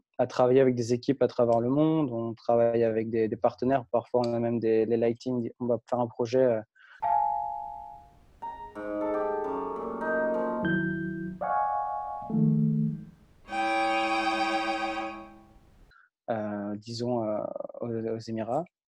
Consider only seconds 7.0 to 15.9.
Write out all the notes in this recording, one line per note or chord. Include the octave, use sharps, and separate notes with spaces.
F5 G#5 A5
A#5
G#2
A4
G4
F#2
A#2
D#4
F3
D#2 F#3 E4 G6
D5 D#5 F5 F#5 G#5 C#6
D#3 F3 G#3 A3
G#3 E4 C#5 G5 D#6